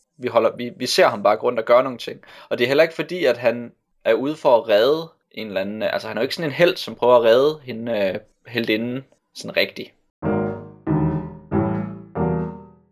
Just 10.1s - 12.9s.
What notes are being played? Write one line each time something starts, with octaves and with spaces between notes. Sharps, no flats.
G#1 G#2 D#3 F#3 A#3
E1 D#2 D3
A1 A2 E3 G3
E2 B2 G3 A#3